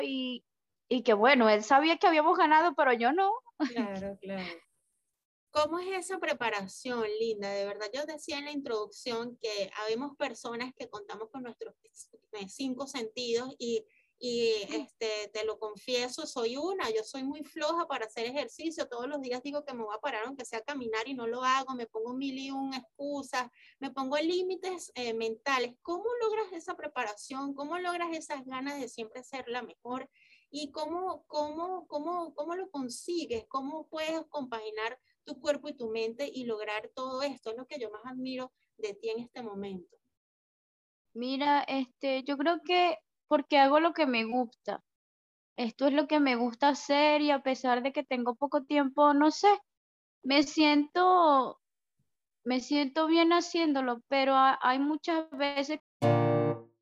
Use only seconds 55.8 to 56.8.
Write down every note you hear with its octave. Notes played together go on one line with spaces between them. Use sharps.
A#2 D3 D#3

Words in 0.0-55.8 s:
y, y que bueno, él sabía que habíamos ganado, pero yo no. Claro, claro. ¿Cómo es esa preparación, Linda? De verdad, yo decía en la introducción que habemos personas que contamos con nuestros eh, cinco sentidos y, y este, te lo confieso, soy una, yo soy muy floja para hacer ejercicio, todos los días digo que me voy a parar aunque sea a caminar y no lo hago, me pongo mil y un excusas, me pongo límites eh, mentales. ¿Cómo logras esa preparación? ¿Cómo logras esas ganas de siempre ser la mejor? ¿Y cómo, cómo, cómo, cómo lo consigues? ¿Cómo puedes compaginar tu cuerpo y tu mente y lograr todo esto? Es lo que yo más admiro de ti en este momento. Mira, este, yo creo que porque hago lo que me gusta. Esto es lo que me gusta hacer y a pesar de que tengo poco tiempo, no sé, me siento, me siento bien haciéndolo, pero ha- hay muchas veces